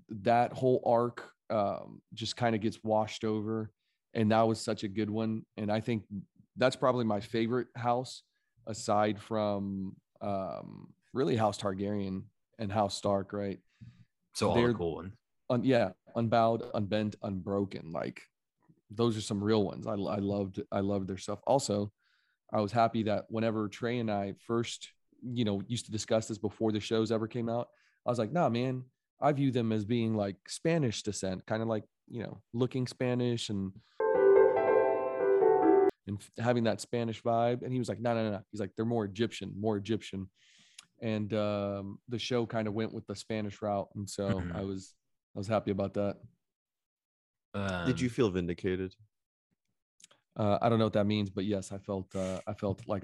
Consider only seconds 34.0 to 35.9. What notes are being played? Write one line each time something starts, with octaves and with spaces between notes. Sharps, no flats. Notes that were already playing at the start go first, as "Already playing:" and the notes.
Already playing: A4 C5
G4 B4
A4 C5
E5 G5
A4 C5
G4 B4
F#4 A4
E4 G4